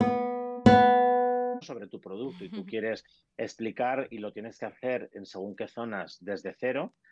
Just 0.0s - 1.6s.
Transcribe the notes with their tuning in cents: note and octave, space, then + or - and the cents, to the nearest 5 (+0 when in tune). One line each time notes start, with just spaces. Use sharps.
B3 -10
B3 +0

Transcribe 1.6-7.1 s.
sobre tu producto y tú quieres explicar y lo tienes que hacer en según qué zonas desde cero,